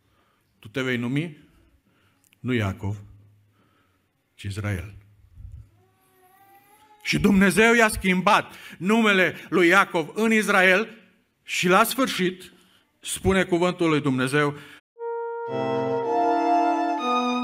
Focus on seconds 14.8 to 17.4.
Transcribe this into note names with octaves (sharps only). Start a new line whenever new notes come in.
A#4
A2 C3 E5
D4 E4 F5 A5
B3 D#6